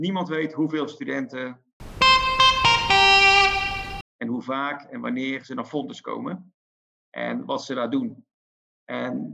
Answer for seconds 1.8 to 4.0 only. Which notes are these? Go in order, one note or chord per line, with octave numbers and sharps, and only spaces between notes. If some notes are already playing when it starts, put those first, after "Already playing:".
C5
C5
A#4
G4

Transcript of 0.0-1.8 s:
niemand weet hoeveel studenten